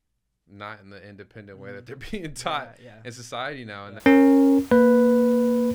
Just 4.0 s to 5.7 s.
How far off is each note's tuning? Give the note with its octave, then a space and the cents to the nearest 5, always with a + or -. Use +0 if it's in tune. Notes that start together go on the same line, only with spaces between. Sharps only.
C#4 -20 A#4 +0
A#3 +0 B4 +0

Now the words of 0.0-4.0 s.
not in the independent way that they're being taught Yeah. yeah. in society now, and Yeah.